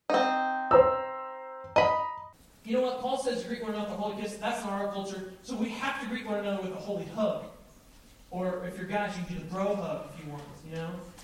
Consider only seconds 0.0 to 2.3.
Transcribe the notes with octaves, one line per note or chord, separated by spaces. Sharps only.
C4 D#4
C5 A#5 E6
D#5 A#5 B5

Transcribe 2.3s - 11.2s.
you know what, Paul says to greet one another with a holy kiss. That's not our culture, so we have to greet one another with a holy hug. Or if you're guys, you can do the bro hug if you want, you know?